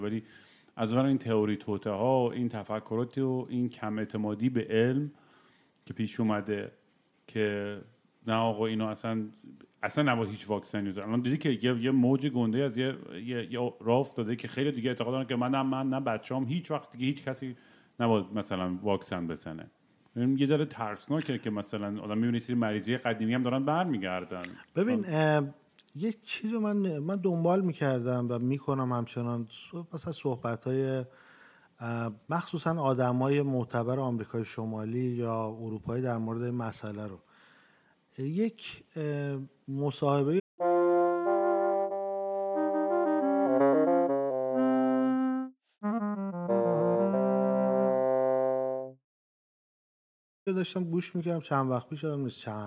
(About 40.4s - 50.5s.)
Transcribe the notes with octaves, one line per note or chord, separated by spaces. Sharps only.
F3 F4
G3
G3
D#4
D#4
F4
D#4
C#4
C3
C#3
D#3
F3
C#3
C3
C4
G#3
A#3
G#3
G3
F3
A#2 G3
F3
D#3
F3
G3
C3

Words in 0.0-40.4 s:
ولی از این تئوری توته ها این تفکرات و این کم اعتمادی به علم که پیش اومده که نه آقا اینو اصلا اصلا نباید هیچ واکسنی بزنن الان دیدی که یه, یه موج گنده از یه, یه, یه راف داده که خیلی دیگه اعتقاد دارن که من نه من بچه‌ام هیچ وقت دیگه هیچ کسی نباید مثلا واکسن بزنه. یه ذره ترسناکه که مثلا آدم می‌بینی سری مریضی قدیمی هم دارن برمیگردن. ببین یک چیز من من دنبال می‌کردم و می‌کنم همچنان مثلا صحبت های مخصوصا آدمای معتبر آمریکای شمالی یا اروپایی در مورد این مسئله رو. یک مصاحبه